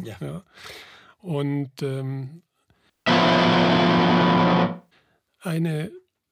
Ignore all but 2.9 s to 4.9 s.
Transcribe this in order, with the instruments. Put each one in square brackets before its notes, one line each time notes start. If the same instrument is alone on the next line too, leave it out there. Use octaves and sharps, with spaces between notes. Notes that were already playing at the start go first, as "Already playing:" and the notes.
[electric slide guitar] F3 F#3 A3 B3 E5